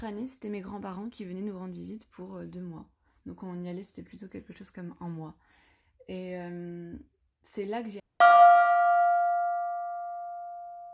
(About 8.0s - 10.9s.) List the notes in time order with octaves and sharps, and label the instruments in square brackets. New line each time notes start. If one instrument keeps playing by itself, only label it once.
[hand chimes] F5 D6 F6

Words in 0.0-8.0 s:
année c'était mes grands-parents qui venaient nous rendre visite pour euh, deux mois. Donc quand on y allait c'était plutôt quelque chose comme un mois. Et euh, c'est là que j'ai